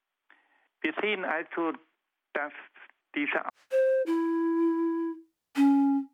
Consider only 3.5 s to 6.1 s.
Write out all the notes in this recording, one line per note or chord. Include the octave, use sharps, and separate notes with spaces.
C5
E4
C#4